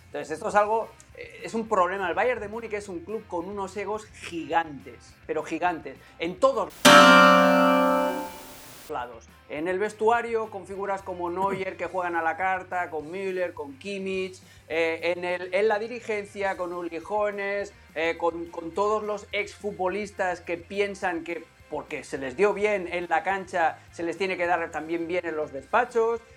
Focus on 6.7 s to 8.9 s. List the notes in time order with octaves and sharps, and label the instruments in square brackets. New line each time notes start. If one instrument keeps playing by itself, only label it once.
[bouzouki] F#3 C4 D4 F5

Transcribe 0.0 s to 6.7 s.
Entonces esto es algo, es un problema. El Bayern de Múnich es un club con unos egos gigantes, pero gigantes, en todos